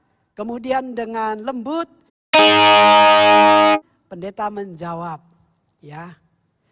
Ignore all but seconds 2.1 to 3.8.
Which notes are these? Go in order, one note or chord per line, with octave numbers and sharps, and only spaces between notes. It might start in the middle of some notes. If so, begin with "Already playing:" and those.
D#4 G#4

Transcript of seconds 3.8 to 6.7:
pendeta menjawab. ya